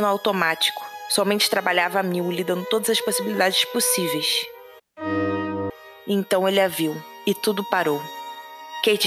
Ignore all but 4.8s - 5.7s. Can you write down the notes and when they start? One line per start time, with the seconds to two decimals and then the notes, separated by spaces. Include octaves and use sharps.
5.00 G2 D#4
5.41 G2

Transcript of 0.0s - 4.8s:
no automático. Somente trabalhava a mil, lhe dando todas as possibilidades possíveis.